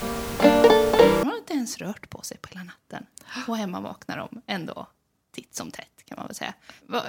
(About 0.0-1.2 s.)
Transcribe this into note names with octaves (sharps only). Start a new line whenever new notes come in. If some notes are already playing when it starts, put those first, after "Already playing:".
Already playing: G3 A#3
G3 A#3 D4
A#4
A4
A4
E3 G3 D4 A#4